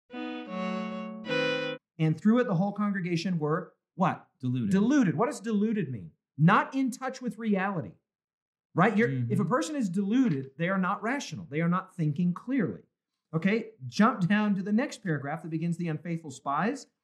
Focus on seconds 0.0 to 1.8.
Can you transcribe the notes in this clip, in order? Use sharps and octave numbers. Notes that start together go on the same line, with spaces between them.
B3 D#4
F#3 A3 C#5
D#3 C4 B4